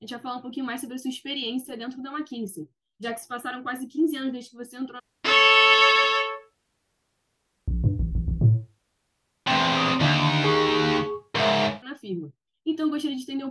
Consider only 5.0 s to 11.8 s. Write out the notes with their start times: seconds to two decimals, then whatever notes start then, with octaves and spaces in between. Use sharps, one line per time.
5.25 A4 C#5
7.68 A#1
7.84 G2
7.99 A1
8.15 A1
8.28 A1
8.41 A2
9.47 E2 C3 G5 C6
9.77 D6 D#6
10.01 D#2 D3 D4 E4
10.44 G#4 C#6
11.35 C#2 G#2 A#4 E5